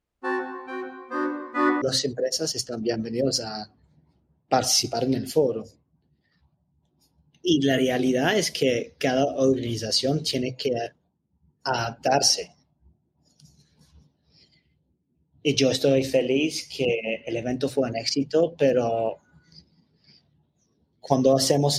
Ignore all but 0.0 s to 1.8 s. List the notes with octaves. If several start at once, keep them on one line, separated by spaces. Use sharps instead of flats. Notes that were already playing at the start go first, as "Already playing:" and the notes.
C4 F#4 A5
C4 F#4 G5
B3 D4 F#4 C5
B3 D4 F#4 B4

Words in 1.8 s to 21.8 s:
las empresas están bienvenidos a participar en el foro. Y la realidad es que cada organización tiene que adaptarse y yo estoy feliz que el evento fue un éxito, pero cuando hacemos